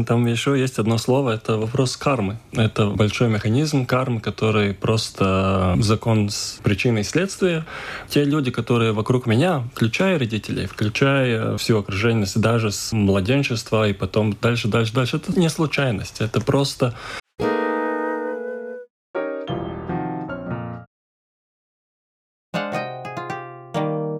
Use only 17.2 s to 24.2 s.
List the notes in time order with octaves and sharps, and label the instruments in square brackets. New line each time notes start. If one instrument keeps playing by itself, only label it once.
[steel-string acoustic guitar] A3 A#3 G#4 [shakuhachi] D#4 [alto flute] B4
[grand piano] C#4 D#4 G4 A#4 C#5
E1 A1 E3 G3 F4 G7
C3 D#3 F3 F#4
A#1 C4 C#5 F6
F2 A#2
[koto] G#3 D4 C5 F5 F#5
C3 F#4 D#5 G5
G#4
F4
G4
D#3 G3 A#3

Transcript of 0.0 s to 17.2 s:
Там еще есть одно слово, это вопрос кармы. Это большой механизм кармы, который просто закон с причиной и следствия. Те люди, которые вокруг меня, включая родителей, включая всю окруженность, даже с младенчества и потом дальше, дальше, дальше, это не случайность. Это просто